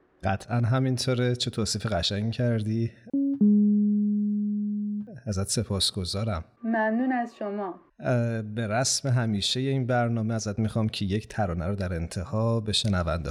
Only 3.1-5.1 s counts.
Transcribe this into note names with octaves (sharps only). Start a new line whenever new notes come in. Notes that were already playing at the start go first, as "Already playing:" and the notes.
C#4
G#3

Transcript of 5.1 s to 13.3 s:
ازت سپاسگزارم. ممنون از شما. به رسم همیشه این برنامه ازت می‌خوام که یک ترانه رو در انتها به شنونده